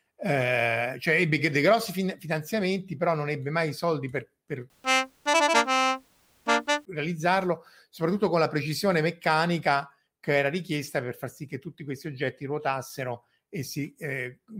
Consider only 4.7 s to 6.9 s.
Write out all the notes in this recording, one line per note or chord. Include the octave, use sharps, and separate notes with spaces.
C4
D4
E4
D4
E4
A#3 D4
C4
A#3 D4
D4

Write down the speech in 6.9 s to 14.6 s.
realizzarlo, soprattutto con la precisione meccanica che era richiesta per far sì che tutti questi oggetti ruotassero e si eh,